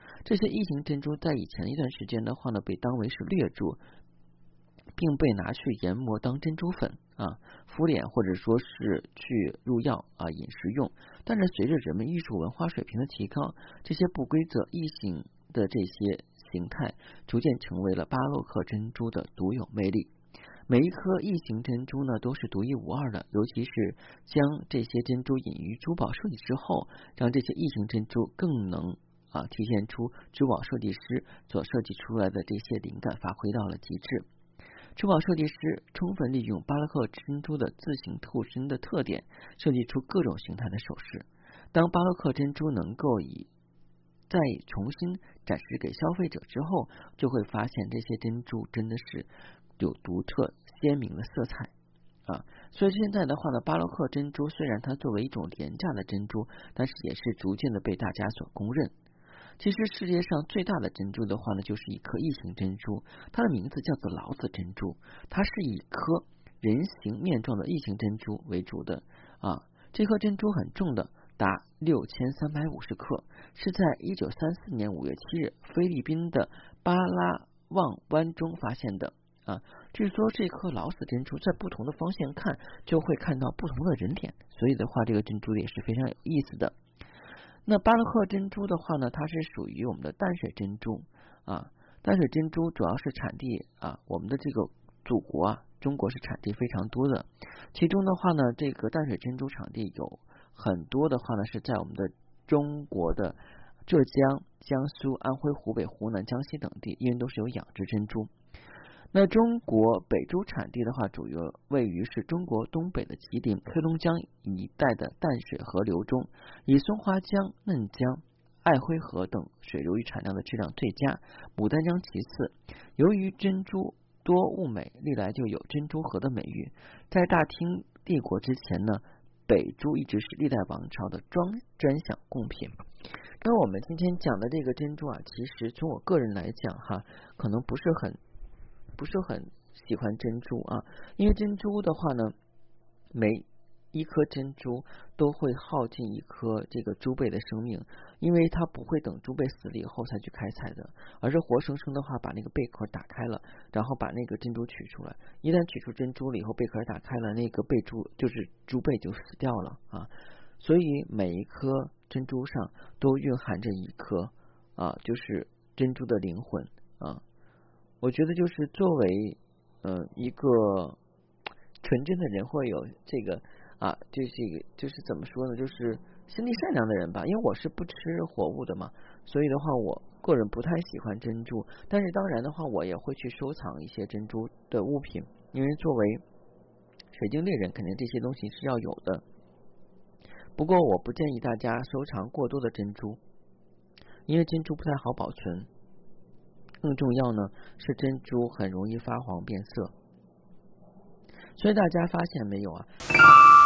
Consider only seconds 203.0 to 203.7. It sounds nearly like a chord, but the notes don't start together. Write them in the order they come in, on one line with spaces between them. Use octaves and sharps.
E7 D7 F6 D6 E6